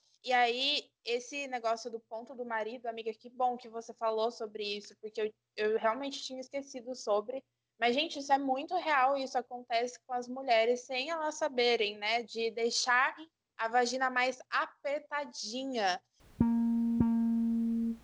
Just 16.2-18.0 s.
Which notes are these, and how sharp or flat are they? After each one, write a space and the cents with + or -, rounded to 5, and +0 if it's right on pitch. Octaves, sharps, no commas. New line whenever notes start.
A#3 -10
A#3 -25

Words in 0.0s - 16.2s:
E aí, esse negócio do ponto do marido, amiga, que bom que você falou sobre isso, porque eu, eu realmente tinha esquecido sobre. Mas, gente, isso é muito real e isso acontece com as mulheres sem elas saberem, né? De deixar a vagina mais apertadinha.